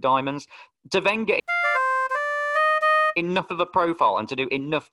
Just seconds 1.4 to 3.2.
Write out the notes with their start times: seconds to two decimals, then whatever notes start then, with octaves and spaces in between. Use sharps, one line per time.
1.49 F5
1.64 D5
1.75 C5
2.10 C5
2.15 D5
2.55 D#5
2.82 D#5